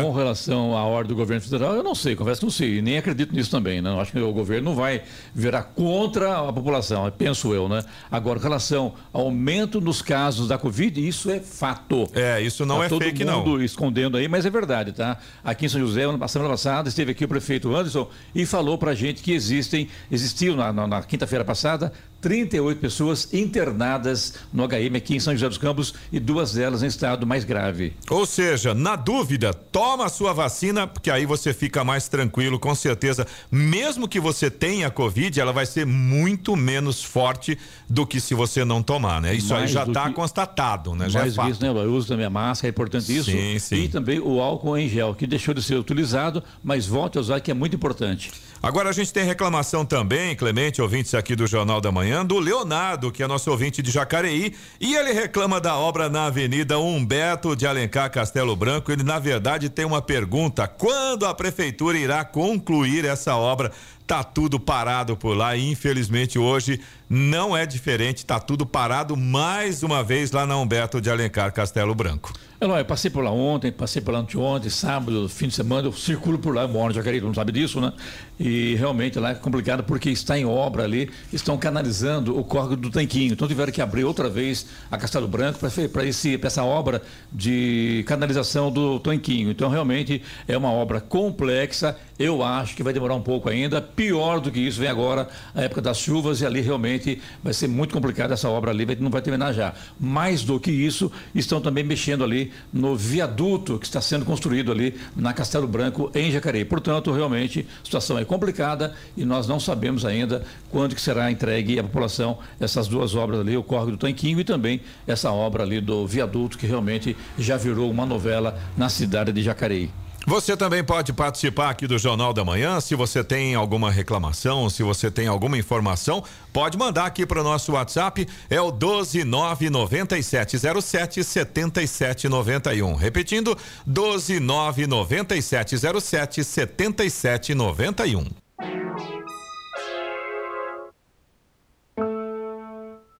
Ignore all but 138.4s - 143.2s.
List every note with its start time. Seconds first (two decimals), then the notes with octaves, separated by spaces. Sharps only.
138.58 D#3 F3 F#3 A3 F#4
138.95 E4 G#4
139.27 D#6 B6
139.73 F4 G#4 C5 C#5 E5 F5
141.97 A3 E6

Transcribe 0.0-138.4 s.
Com relação à ordem do governo federal, eu não sei, confesso que não sei, nem acredito nisso também, né? Acho que o governo não vai virar contra a população, penso eu, né? Agora, com relação ao aumento nos casos da Covid, isso é fato. É, isso não tá é todo fake, mundo não. escondendo aí, mas é verdade, tá? Aqui em São José, na semana passada, esteve aqui o prefeito Anderson e falou pra gente que existem existiu na, na, na quinta-feira passada 38 pessoas internadas no HM aqui em São José dos Campos e duas delas em estado mais grave. Ou seja, na dúvida, toma a sua vacina, porque aí você fica mais tranquilo, com certeza. Mesmo que você tenha Covid, ela vai ser muito menos forte do que se você não tomar, né? Isso mais aí já está que... constatado, né? Já mais é isso, né? O uso também a máscara, é importante isso. Sim, sim. E também o álcool em gel, que deixou de ser utilizado, mas volte a usar, que é muito importante. Agora a gente tem reclamação também, Clemente, ouvintes aqui do Jornal da Manhã, do Leonardo, que é nosso ouvinte de Jacareí, e ele reclama da obra na Avenida Humberto de Alencar Castelo Branco. Ele, na verdade, tem uma pergunta: quando a prefeitura irá concluir essa obra? Tá tudo parado por lá e infelizmente hoje não é diferente, tá tudo parado mais uma vez lá na Humberto de Alencar Castelo Branco. Eu, eu passei por lá ontem, passei por lá anteontem, sábado, fim de semana, eu circulo por lá, eu moro em Jacareí, não sabe disso, né? E realmente lá é complicado porque está em obra ali, estão canalizando o córrego do Tanquinho. Então tiveram que abrir outra vez a Castelo Branco para essa obra de canalização do Tanquinho. Então realmente é uma obra complexa, eu acho que vai demorar um pouco ainda. Pior do que isso vem agora a época das chuvas e ali realmente vai ser muito complicado essa obra ali, não vai terminar já. Mais do que isso, estão também mexendo ali no viaduto que está sendo construído ali na Castelo Branco, em Jacareí. Portanto, realmente, a situação é complicada e nós não sabemos ainda quando que será entregue à população essas duas obras ali, o Córrego do Tanquinho e também essa obra ali do viaduto que realmente já virou uma novela na cidade de Jacareí. Você também pode participar aqui do Jornal da Manhã. Se você tem alguma reclamação, se você tem alguma informação, pode mandar aqui para o nosso WhatsApp. É o 1299707 7791. Repetindo, 1299707 7791.